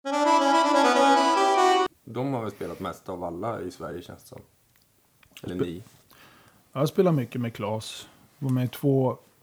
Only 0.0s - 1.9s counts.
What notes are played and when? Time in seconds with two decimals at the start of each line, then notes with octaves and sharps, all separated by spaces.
0.05 C#4
0.12 D4
0.25 E4
0.40 C#4
0.53 E4
0.64 D4
0.74 C#4
0.84 B3
0.95 C#4
1.15 E4
1.36 G4
1.57 F#4